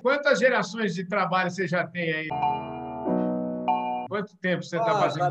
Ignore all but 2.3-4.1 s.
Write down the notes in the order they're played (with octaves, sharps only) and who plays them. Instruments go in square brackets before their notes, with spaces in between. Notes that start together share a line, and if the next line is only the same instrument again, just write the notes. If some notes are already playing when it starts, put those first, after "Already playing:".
Already playing: [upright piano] E1 E2 C#3 G#3 [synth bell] E5 F#5 A5
[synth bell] F#5 A5
[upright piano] B2 F#3 B3 D#4 F#4
[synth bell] F#5 A5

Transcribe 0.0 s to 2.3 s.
Quantas gerações de trabalho você já tem aí?